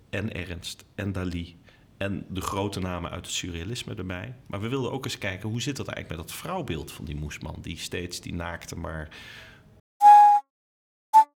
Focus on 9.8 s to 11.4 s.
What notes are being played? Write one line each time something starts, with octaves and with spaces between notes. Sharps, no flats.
G#5
A5